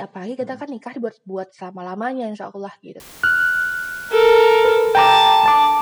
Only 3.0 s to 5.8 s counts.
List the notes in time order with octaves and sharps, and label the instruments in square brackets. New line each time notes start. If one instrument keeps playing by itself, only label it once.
[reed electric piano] F6 F#6
[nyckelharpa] A4 A#4
[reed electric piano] B4
[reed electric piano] G5 A#5 D6 [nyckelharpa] A5
[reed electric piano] A5 D6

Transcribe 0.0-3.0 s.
Apalagi kita kan nikah buat buat selama lamanya insya Allah gitu.